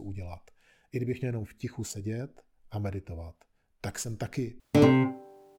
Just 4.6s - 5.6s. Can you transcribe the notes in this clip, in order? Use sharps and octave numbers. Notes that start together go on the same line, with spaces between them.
D3
C3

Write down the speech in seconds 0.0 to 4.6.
udělat. I kdybych měl jenom v tichu sedět a meditovat, tak jsem taky